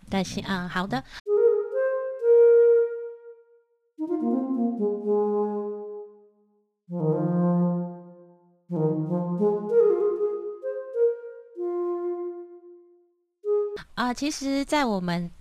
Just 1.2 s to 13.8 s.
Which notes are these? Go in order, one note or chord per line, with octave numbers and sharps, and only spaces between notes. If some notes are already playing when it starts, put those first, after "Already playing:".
G#4
A#4
G#4
C5
A#4
D#4
F4
A#3
C4
A#3
G#3
G#3
F3
D#3
F3
F3
D#3
F3
G#3
A#4
G#4
F4
G#4
G#4
C5
A#4
F4
G#4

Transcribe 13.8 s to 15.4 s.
啊，其实，在我们。